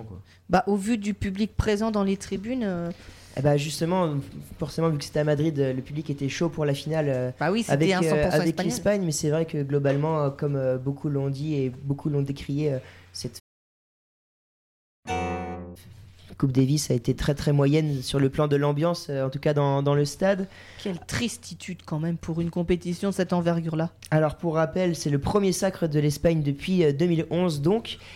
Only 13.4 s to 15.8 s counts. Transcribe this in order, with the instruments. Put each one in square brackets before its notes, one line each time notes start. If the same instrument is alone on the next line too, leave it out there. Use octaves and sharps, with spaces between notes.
[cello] F2 F#3 [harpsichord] A#4 F#5 A5